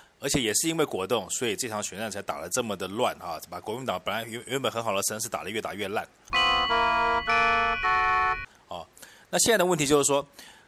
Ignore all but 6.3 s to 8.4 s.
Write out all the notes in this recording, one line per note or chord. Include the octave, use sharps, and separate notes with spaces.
B3 C4 F4 C#6 B6 F#7
A#3 E4 A#4
A#3 A4 F#6 D7 D#7
F#4 A4 A#6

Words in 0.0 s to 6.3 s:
而且也是因为国栋，所以这场选战才打得这么的乱啊，把国民党本来原原本很好的声势打得越打越烂